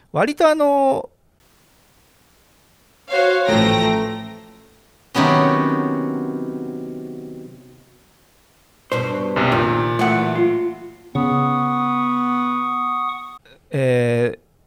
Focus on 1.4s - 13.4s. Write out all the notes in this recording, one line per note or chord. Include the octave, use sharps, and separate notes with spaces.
F#4 C5 C#5 F5
A1 F3 A3 G5 A#5 A#6
C3 D#3 F#3 B3 C#4
G2 B2 D4 C5
B1 F#2 C3
A#2 D#3
A2 E3 F#3 A3 F#5
F4
C#3 B3 F#5 C#6 D#6